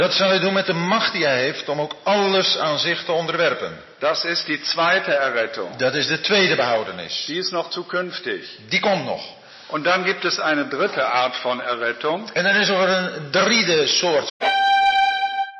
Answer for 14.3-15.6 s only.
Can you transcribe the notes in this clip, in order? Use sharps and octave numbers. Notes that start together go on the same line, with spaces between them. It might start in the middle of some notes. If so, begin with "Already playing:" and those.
G5